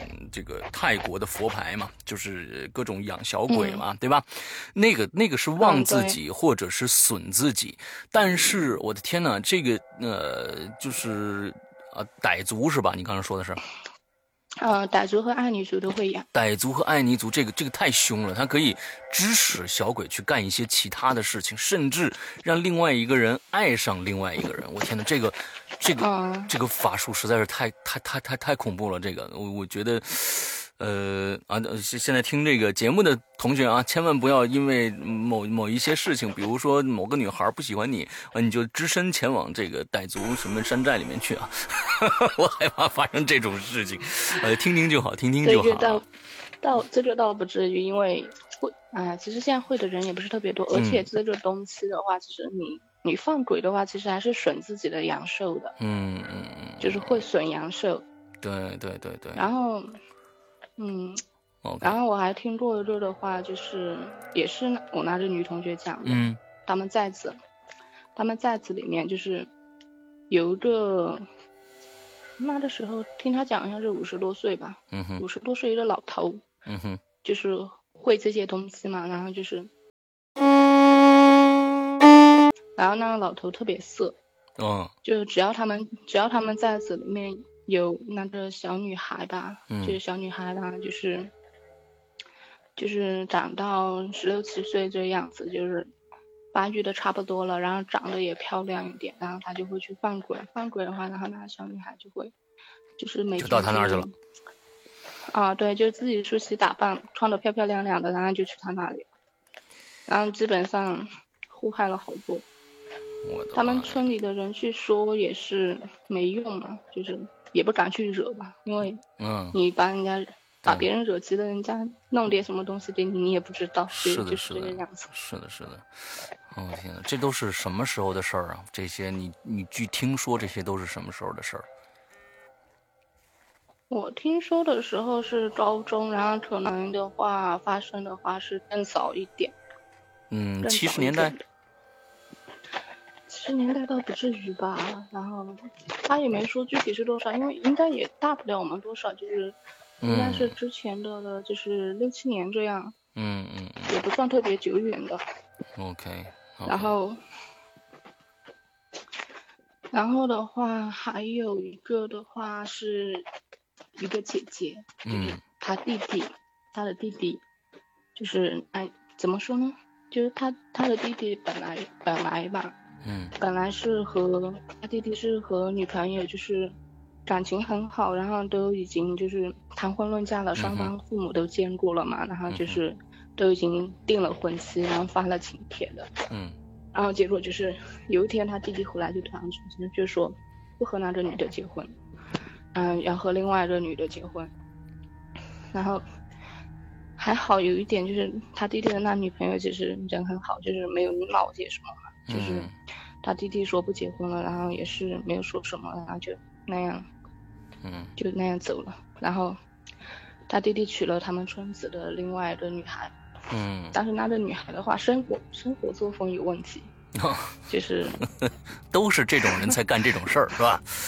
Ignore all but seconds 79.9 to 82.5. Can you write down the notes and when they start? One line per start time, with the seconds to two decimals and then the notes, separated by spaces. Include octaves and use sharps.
80.39 C#4
82.01 D4